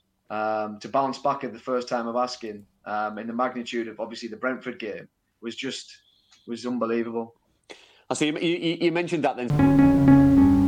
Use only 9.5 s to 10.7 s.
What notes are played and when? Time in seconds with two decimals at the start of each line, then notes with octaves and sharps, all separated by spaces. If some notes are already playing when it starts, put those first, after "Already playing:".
Already playing: D3
9.59 F#2 C#4
9.78 F2 C#4
9.98 C#3
10.08 C#4
10.17 F2
10.37 G2 C#4